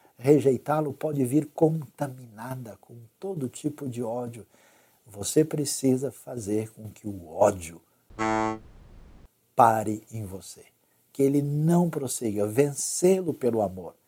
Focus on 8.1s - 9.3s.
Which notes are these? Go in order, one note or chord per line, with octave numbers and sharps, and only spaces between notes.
A2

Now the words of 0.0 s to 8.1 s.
rejeitá-lo pode vir contaminada com todo tipo de ódio. Você precisa fazer com que o ódio